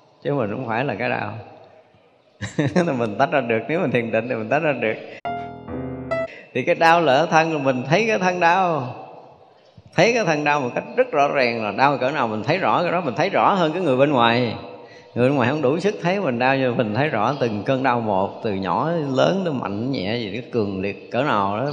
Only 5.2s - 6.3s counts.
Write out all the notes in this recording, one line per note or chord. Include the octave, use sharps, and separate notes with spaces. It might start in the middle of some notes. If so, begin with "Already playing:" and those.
E1 F5
E2
C3
E5